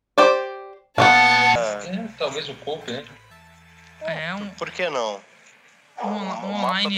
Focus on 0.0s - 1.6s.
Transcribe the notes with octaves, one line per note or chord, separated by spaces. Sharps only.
G4 C5 D5
A#2 B3 C#5 F5 F#5 A5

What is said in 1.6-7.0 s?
É, talvez o coop, né? É, um... Por, que não? Um, um online...